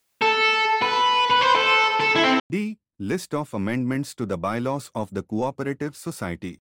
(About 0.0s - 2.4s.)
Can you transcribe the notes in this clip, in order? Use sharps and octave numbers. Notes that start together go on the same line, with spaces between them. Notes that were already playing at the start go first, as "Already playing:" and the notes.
A4
B4
B4
C5
A4
A4
E4
C4